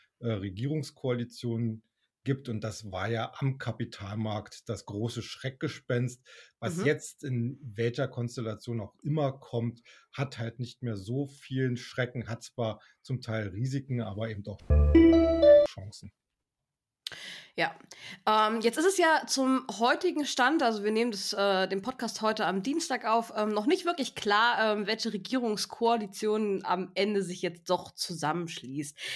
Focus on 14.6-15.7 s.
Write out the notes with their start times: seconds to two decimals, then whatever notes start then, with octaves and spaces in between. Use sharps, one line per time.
14.70 D2
14.95 E4
15.13 E5
15.42 D5